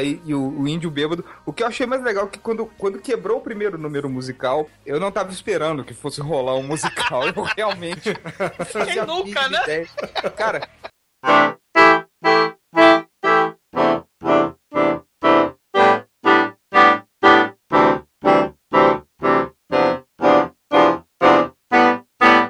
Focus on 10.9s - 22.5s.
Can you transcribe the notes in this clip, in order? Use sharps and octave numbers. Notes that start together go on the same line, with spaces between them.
C3 E3 A3 D4 G4
E3 A3 E4 G4
E3 A3 E4 G4
E3 A3 E4 G4
E3 A3 E4 G4
E2 C3 E3 A3 D4
E2 C3 E3 A3 D4
E2 C3 E3 A3 D4
E2 C3 E3 A3 D4
A2 G3 B3 D4 G4
A2 G3 B3 D4 G4
A2 G3 B3 D4 G4
A2 G3 B3 D4 G4
D2 C3 E3 G3 C4
D2 C3 E3 G3 C4
D2 C3 E3 G3 C4
D2 C3 E3 G3 C4
E2 C3 F3 B3 D4
E2 C3 F3 B3 D4
E2 C3 F3 B3 D4
E2 C3 F3 B3 D4
A2 G3 B3
A2 G3 B3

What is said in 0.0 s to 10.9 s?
aí, e o, o índio bêbado. O que eu achei mais legal é que quando, quando quebrou o primeiro número musical, eu não tava esperando que fosse rolar um musical. Eu realmente a nunca, né? ideia. Cara,